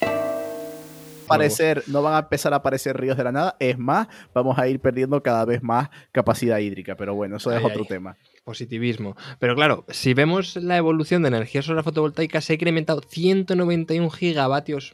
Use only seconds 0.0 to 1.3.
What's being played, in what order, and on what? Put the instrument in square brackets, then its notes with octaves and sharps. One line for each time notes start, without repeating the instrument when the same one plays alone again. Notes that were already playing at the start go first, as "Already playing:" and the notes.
[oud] D#3 C4 D4 [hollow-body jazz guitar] E5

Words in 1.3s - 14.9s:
nuevos. aparecer, no van a empezar a aparecer ríos de la nada. Es más, vamos a ir perdiendo cada vez más capacidad hídrica. Pero bueno, eso es otro tema. positivismo. Pero claro, si vemos la evolución de energía solar fotovoltaica, se ha incrementado 191 gigavatios